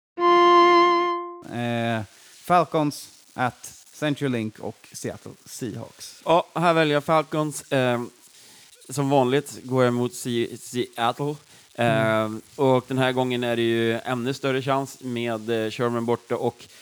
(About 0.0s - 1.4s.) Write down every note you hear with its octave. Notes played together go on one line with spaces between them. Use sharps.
F4 C6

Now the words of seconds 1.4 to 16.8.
Eh, Falcons at Central Link och Seattle Seahawks. Ja, här väljer jag Falcons. Eh, som vanligt går jag mot Se- Seattle. Eh, och den här gången är det ju ännu större chans med eh, Sherman borta och